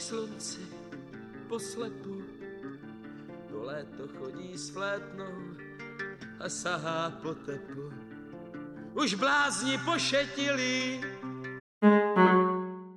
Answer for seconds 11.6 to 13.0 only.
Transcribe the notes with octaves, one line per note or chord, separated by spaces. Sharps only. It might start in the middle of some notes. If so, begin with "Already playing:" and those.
G#3
F#3